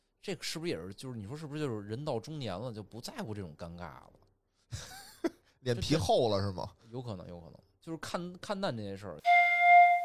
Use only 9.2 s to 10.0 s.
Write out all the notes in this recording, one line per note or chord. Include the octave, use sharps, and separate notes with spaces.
F5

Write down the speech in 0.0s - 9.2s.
这个是不是也是就是你说是不是就是人到中年了就不在乎这种尴尬了？脸皮厚了是吗？有可能，有可能，就是看看淡这件事儿。